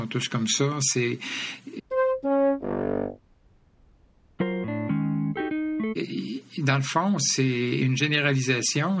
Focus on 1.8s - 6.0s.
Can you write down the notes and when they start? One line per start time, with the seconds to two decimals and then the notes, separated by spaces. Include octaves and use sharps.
1.92 C5
2.24 C#4
2.61 G1
4.40 F#3 F4 A#4 C5
4.64 A2 D4
4.89 D#3 G#3 C#4
5.36 D#4 F#4 G4 A4
5.51 D#4
5.80 A3 A4